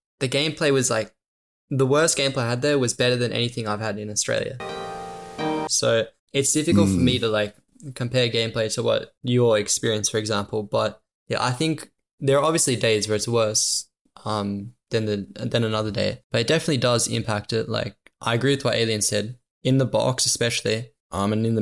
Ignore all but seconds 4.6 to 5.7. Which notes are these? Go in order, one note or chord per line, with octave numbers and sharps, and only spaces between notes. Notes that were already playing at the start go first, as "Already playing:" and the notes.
Already playing: A#2 F3 A3 F4 G4 D#5
G5
D#3 G3 A#3 D#4 G5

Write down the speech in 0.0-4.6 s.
The gameplay was like the worst gameplay I had there was better than anything I've had in Australia.